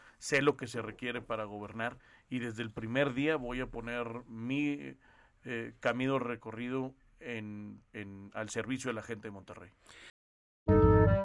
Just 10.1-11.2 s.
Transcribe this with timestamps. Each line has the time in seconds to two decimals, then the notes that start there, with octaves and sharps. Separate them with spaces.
10.69 F#1 G2 D#4 A4
10.82 G#1 F2
11.06 G3